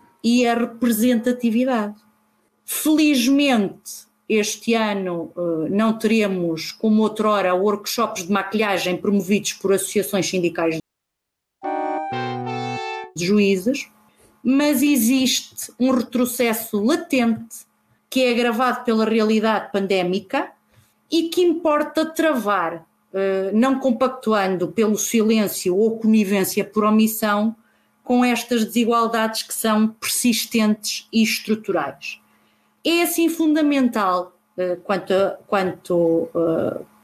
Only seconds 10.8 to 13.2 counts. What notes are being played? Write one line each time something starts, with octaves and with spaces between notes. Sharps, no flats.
D4 D#4 F#4 G5
B2 F#4 A4 A#4 C5
A4 G5 A5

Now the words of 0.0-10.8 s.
e a representatividade. Felizmente, este ano uh, não teremos, como outrora, workshops de maquilhagem promovidos por associações sindicais